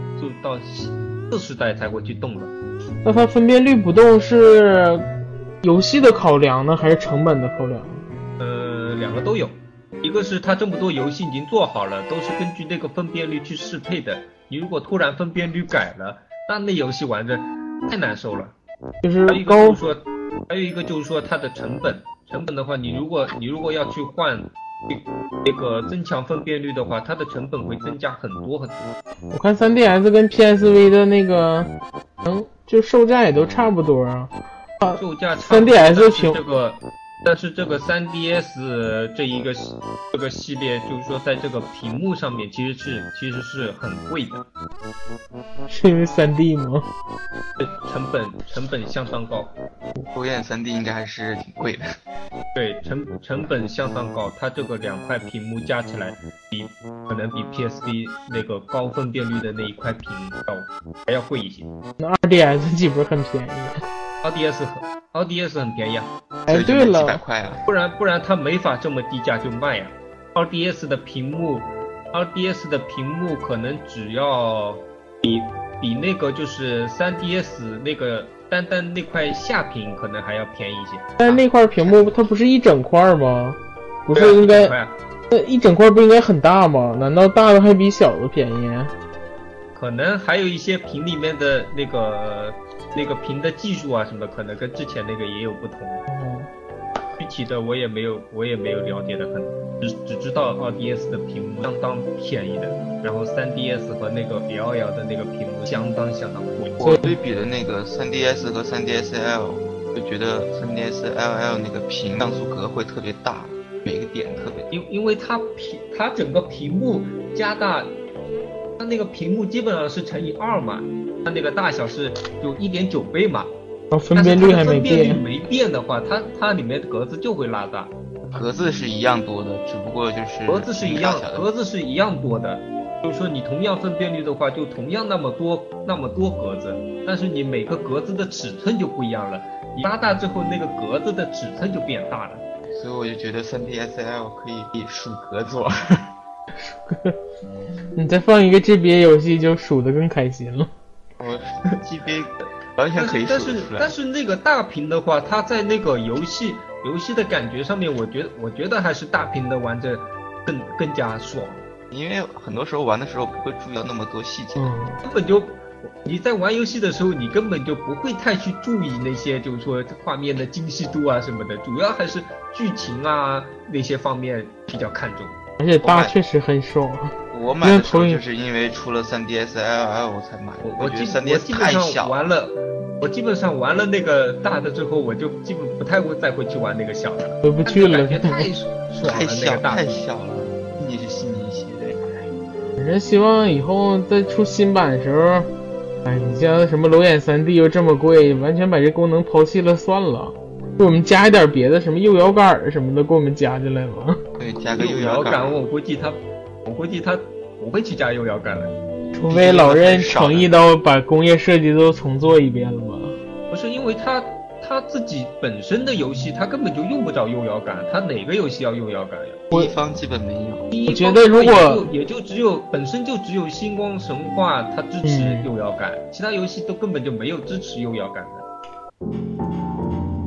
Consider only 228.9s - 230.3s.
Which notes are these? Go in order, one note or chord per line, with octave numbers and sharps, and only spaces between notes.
D2 C3 F3 G#3
D#2 D3 F3 A5
A5
F1 D#2 D3 F3 A3 A#5